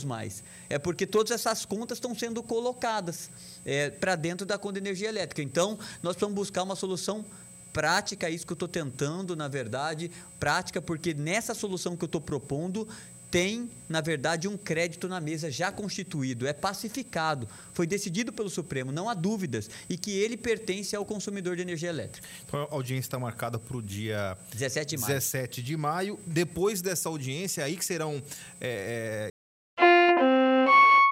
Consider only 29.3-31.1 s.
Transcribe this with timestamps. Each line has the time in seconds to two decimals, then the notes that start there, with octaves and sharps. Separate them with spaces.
29.78 F4
30.19 C4
30.69 C#6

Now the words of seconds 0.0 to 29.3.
mais. É porque todas essas contas estão sendo colocadas é, para dentro da conta de energia elétrica. Então, nós precisamos buscar uma solução prática, é isso que eu estou tentando, na verdade, prática, porque nessa solução que eu estou propondo tem, na verdade, um crédito na mesa já constituído, é pacificado, foi decidido pelo Supremo, não há dúvidas, e que ele pertence ao consumidor de energia elétrica. Então, a audiência está marcada para o dia 17 de maio. 17 de maio. Depois dessa audiência, aí que serão é, é,